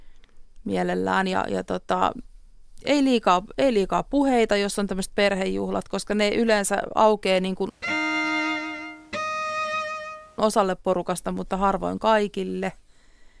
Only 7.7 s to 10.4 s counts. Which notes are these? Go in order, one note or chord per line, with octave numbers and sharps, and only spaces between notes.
D#4 F5
D#5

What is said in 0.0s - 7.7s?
mielellään. Ja, ja tota, ei liikaa, ei liikaa puheita, jos on tämmöiset perhejuhlat, koska ne yleensä aukeaa niin kuin